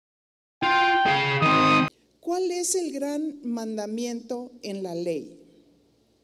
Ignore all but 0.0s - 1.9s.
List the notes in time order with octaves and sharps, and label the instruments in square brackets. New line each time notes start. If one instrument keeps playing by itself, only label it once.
[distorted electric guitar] F4 [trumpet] G5
[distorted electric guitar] G#4 F5
[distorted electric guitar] D#3 C4 [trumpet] D#6